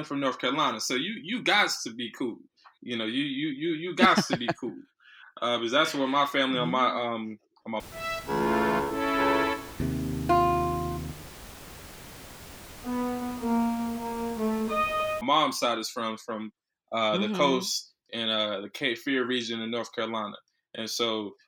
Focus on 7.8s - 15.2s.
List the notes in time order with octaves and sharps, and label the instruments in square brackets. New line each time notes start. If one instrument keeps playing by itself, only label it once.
[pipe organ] E5
[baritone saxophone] C#2 [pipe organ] E3 A3 F4
[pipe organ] C#4 E4 A4
[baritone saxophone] C#2
[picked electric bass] D#2 C3
[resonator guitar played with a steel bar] F4
[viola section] B3
A#3
A#3
A3
D#5